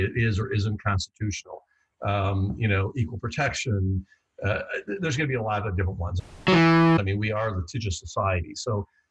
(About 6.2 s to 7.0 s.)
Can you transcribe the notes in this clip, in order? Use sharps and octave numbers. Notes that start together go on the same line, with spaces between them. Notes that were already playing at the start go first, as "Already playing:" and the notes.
F#3
E3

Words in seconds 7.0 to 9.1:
I mean, we are a litigious society, so